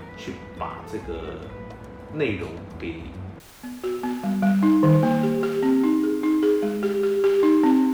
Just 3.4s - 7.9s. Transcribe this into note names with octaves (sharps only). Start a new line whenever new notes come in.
B3
F#4
B3
G3
G3
D#4
D#3
A#3
G4
G4
C4
D#4
G#4
D#4
G#4
G#3
G4
G4
G4
D#4
C4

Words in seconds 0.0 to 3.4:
去把这个内容给